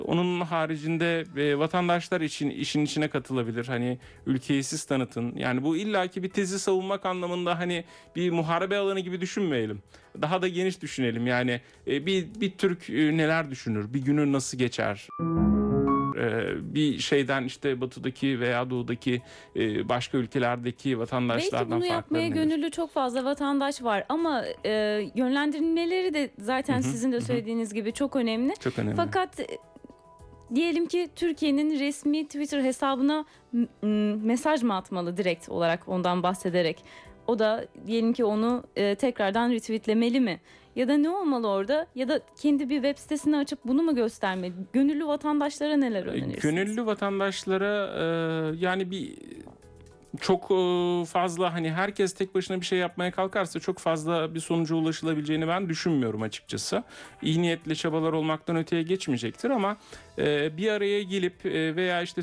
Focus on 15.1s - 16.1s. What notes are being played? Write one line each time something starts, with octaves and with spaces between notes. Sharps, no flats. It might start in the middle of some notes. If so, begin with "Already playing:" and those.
Already playing: D6
E3
C#2
G#3
C#3
C#6